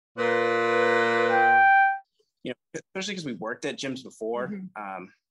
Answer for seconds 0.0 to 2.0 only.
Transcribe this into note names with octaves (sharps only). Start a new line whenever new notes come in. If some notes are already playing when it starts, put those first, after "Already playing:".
A#2 B4
G5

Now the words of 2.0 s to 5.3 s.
you know, especially because we worked at gyms before, mm-hmm. um,